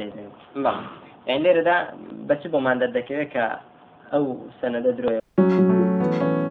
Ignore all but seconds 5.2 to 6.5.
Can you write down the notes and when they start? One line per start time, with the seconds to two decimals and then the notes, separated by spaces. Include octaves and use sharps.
5.38 F#3 C#4
5.58 F#3
5.69 A3
5.79 F#4
6.00 E3 B3
6.20 E3 C#4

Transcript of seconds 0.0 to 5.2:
الله عنه يعني ليرة دا بس ما ندك أو سند دروي